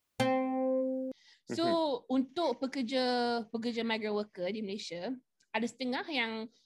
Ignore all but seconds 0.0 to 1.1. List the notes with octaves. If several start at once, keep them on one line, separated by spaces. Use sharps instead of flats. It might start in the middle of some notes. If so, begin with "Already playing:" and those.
C4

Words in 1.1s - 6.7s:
So mm-hmm. untuk pekerja pekerja migrant worker di Malaysia ada setengah yang